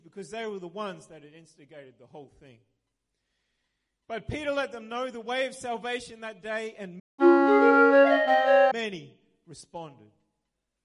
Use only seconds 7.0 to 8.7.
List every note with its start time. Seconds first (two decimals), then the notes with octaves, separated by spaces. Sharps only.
7.20 C#4 F4
7.47 G#4
7.60 A#4
7.73 A#4
7.91 C#5
8.05 F5
8.09 D#5
8.27 C4 D#5
8.45 C#5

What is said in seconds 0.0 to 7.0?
because they were the ones that had instigated the whole thing. But Peter let them know the way of salvation that day, and